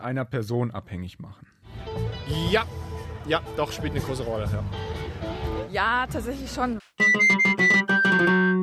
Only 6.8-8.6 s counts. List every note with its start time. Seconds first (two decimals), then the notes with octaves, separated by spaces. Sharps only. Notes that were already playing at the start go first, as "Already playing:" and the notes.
7.00 G#3 B6
7.14 G#3
7.19 C7
7.30 G3
7.39 C7
7.45 G3
7.59 F#3 B6
7.70 G#3
7.74 G3
7.89 G3 G6
8.05 G3
8.12 F#3
8.19 F3
8.27 F#3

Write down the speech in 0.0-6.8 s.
einer Person abhängig machen. Ja, ja, doch, spielt eine große Rolle. Ja. ja, tatsächlich schon,